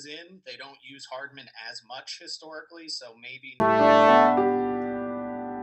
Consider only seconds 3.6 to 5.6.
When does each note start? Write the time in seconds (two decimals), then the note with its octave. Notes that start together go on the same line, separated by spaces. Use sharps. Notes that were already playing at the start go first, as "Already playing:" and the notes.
Already playing: A2 G3 A3 G4
3.79 D4
4.08 B3
4.37 G4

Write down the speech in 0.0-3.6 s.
in, they don't use Hardman as much historically, so maybe